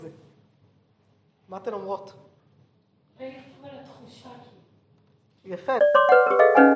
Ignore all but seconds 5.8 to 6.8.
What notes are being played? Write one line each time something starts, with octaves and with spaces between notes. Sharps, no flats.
D5
C#5 C6 D6
B4 F#5
G4 A#4
G#4 A4 D#5 F5
C#4 D#4 B4 F5 F#5 G#5